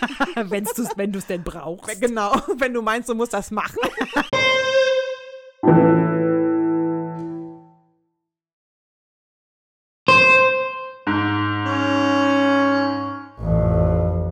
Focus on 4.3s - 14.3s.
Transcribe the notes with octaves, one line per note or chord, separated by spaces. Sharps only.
C5
A2 E3
C5
G#2
C#4
A1 F2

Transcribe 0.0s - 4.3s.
Wenn's du's, wenn du es denn brauchst. genau, wenn du meinst, du musst das machen,